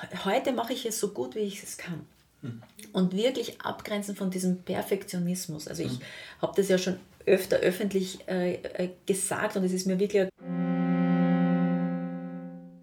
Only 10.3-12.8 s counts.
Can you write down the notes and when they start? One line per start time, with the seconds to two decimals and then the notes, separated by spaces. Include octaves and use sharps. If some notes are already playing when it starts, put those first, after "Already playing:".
10.41 F3 F#3 C4